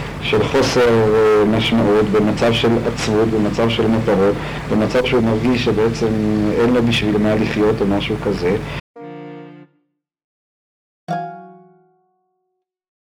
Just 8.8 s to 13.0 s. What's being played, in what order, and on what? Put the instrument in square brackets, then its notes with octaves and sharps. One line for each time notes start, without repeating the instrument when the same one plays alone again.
[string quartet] D3 F3 [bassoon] A#3
[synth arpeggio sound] E3 F#3 [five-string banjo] F#4 F5 G#5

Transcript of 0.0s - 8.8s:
של חוסר אה, משמעות, במצב של עצבות, במצב של מטרות, במצב שהוא מרגיש שבעצם אין לו בשביל מה לחיות או משהו כזה,